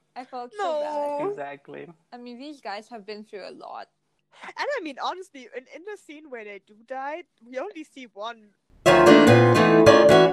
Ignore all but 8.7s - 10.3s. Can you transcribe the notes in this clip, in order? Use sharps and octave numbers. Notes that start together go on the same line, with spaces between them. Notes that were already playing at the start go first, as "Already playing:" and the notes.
D2 D#3 F3 F4 C#5 E5
E3 A3 A#3 D4 D#4 F4
A#2 B3 C4
E3 A3 B3 D#4 F4
D#3 C#4 F4 G#4 D5 D#5
E3 C#4 F#4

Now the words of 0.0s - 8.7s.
I felt so No. bad. exactly. I mean, these guys have been through a lot. And I mean, honestly, in, in the scene where they do die, we only see one